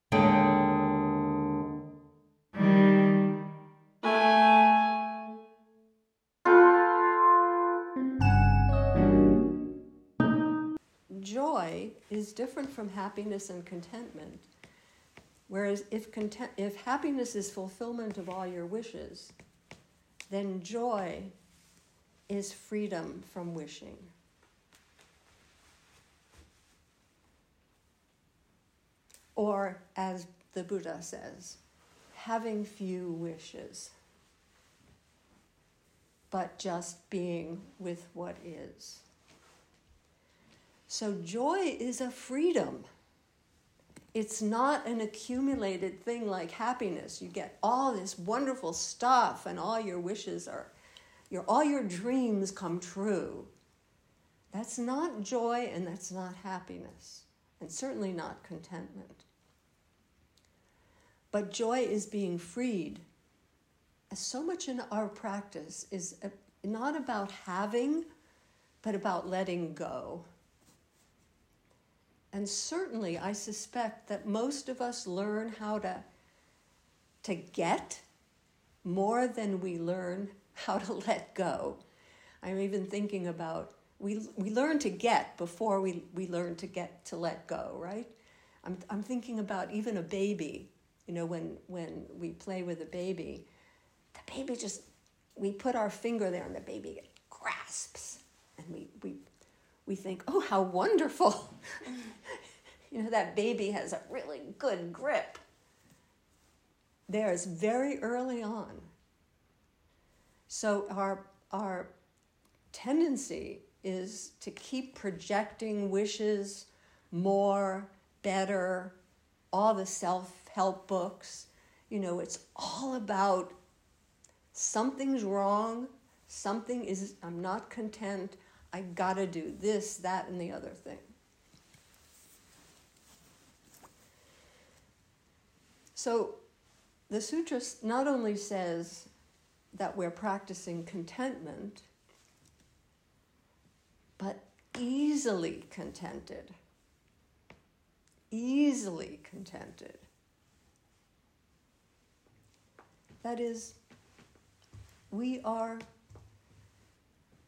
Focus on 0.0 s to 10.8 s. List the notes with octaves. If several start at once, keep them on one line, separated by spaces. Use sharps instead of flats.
D#2 D3 G#3 C#5 G5
D#3 G3
A3 G#5
F4 A4 B4 G5
C4
G1 G2 C#3 F#5 G#5 E7
C#5 D#5
E3 G3 A#3 C#4 D4 F#4
A#1
D#4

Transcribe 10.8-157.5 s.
joy is different from happiness and contentment. Whereas if, content, if happiness is fulfillment of all your wishes, then joy is freedom from wishing. Or, as the Buddha says, having few wishes, but just being with what is. So, joy is a freedom. It's not an accumulated thing like happiness. You get all this wonderful stuff, and all your wishes are, your, all your dreams come true. That's not joy, and that's not happiness, and certainly not contentment. But joy is being freed. So much in our practice is uh, not about having, but about letting go. And certainly, I suspect that most of us learn how to, to get more than we learn how to let go. I'm even thinking about we, we learn to get before we, we learn to get to let go, right? I'm, I'm thinking about even a baby, you know, when, when we play with a baby, the baby just, we put our finger there and the baby grasps and we, we we think, oh, how wonderful. you know, that baby has a really good grip. There's very early on. So our, our tendency is to keep projecting wishes, more, better, all the self help books. You know, it's all about something's wrong, something is, I'm not content, I gotta do this, that, and the other thing. So the sutra not only says that we're practicing contentment, but easily contented. Easily contented. That is, we are